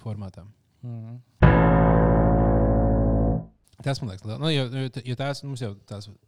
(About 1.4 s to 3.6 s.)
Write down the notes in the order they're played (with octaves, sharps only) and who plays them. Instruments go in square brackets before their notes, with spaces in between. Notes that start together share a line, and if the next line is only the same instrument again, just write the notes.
[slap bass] A1 B2 E3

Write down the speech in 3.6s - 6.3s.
Tas man liekas, nu, jo, jo, jo tās mums jau tās,